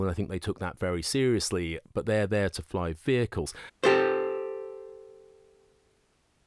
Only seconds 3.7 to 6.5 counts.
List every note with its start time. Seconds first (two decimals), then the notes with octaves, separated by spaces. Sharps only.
3.84 G4 A4 C5